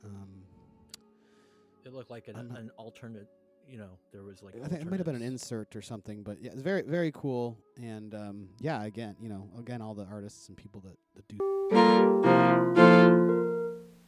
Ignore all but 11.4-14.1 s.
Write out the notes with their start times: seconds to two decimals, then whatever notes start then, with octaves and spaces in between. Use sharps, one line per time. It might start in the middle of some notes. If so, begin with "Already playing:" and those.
Already playing: G4
11.71 G3 A#3 F4 A4 A#4
11.98 G4
12.24 C3 F3 A#3 E4
12.50 F4
12.76 F3 A#3 E4 F4 A4 C5
13.03 F4
13.29 A#4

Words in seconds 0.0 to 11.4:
Um, it looked like an, not- an alternate. You know, there was like I think it might have been an insert or something, but yeah, it's very very cool. And um, yeah, again, you know, again, all the artists and people that, that do